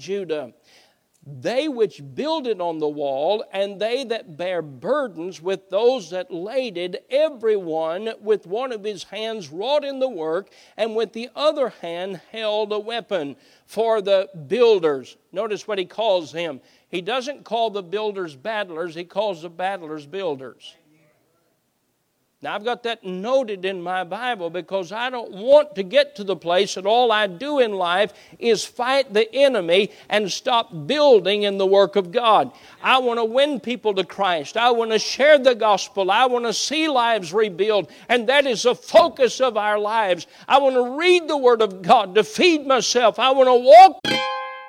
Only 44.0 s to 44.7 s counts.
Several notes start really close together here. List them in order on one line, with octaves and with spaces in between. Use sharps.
G#5 G5 C5 C6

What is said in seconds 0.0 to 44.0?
Judah they which builded on the wall, and they that bear burdens with those that laded, every one with one of his hands wrought in the work, and with the other hand held a weapon for the builders. Notice what he calls them. He doesn't call the builders battlers, he calls the battlers builders. Now, I've got that noted in my Bible because I don't want to get to the place that all I do in life is fight the enemy and stop building in the work of God. I want to win people to Christ. I want to share the gospel. I want to see lives rebuild. And that is the focus of our lives. I want to read the Word of God to feed myself. I want to walk